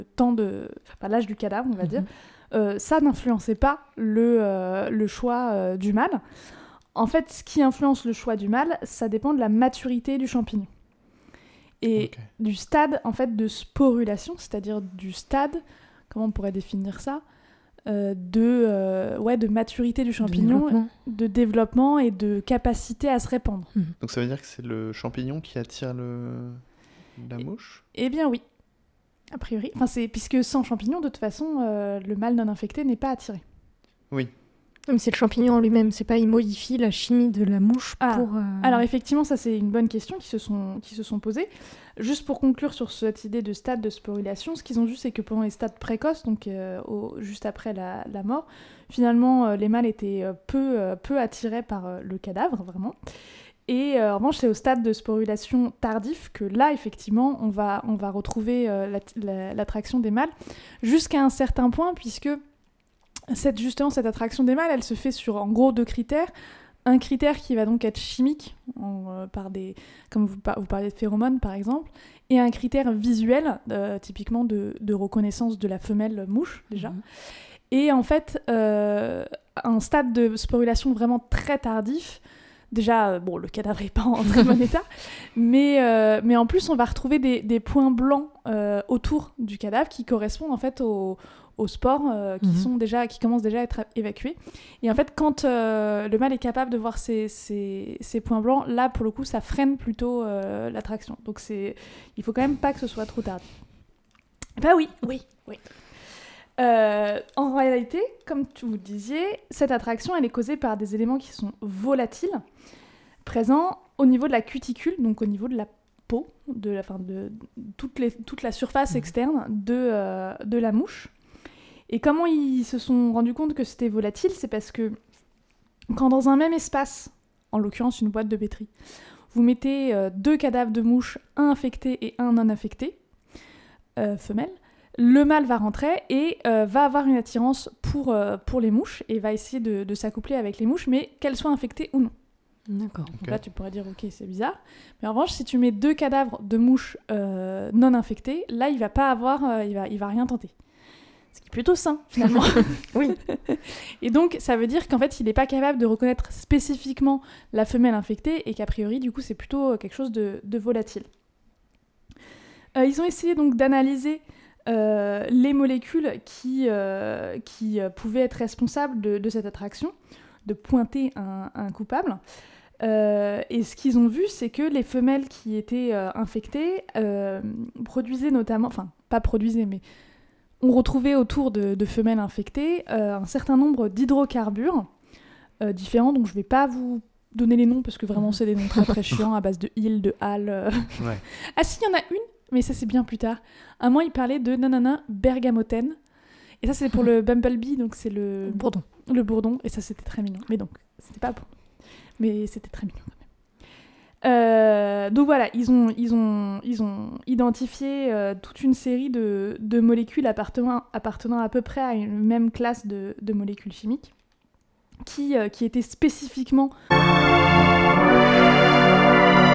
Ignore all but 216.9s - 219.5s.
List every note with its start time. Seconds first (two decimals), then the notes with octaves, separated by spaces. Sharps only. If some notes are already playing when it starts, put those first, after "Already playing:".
Already playing: F2 D3 F3 A5 C#6
217.13 F5
217.90 D3 F#3 B3 D5
218.29 F5
219.06 B5